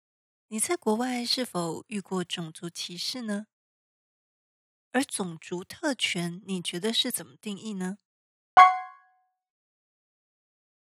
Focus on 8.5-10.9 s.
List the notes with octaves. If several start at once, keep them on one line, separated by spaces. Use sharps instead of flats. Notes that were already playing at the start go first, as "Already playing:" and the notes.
F#5 C6 C#6 G#6 C7